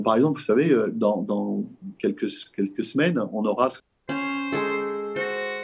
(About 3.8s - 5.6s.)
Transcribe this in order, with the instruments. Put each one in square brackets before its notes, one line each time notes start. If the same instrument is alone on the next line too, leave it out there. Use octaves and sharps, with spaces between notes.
[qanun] C#4 [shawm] C5
[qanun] G#3 G#4 A4
[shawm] F#4 [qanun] C5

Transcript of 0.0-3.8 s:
par exemple, vous savez, dans, quelques, quelques semaines, on aura ce